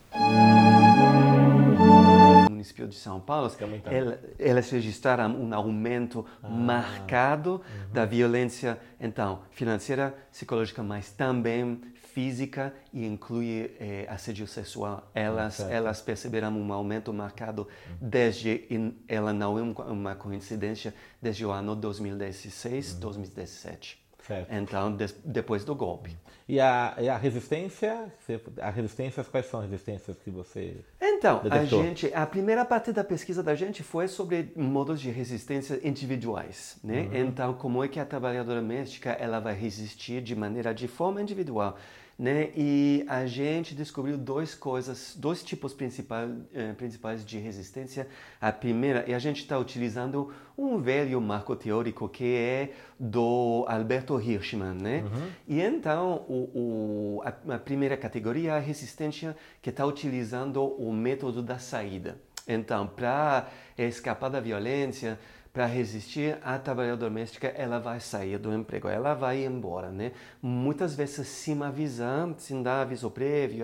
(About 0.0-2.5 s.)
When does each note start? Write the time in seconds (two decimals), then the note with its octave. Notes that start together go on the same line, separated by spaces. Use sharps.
0.16 A2 F#3 A3 D4 G#5
0.98 C#3 G#3 B3 D4
1.79 F#2 E3 A3 D4 A5